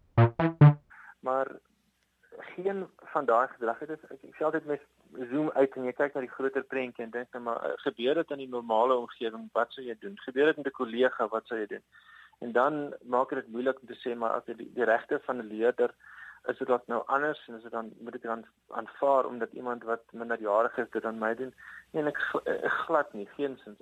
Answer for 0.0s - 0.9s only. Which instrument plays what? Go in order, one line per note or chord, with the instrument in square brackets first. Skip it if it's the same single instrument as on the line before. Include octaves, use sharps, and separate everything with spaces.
[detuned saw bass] A#2
E3
D3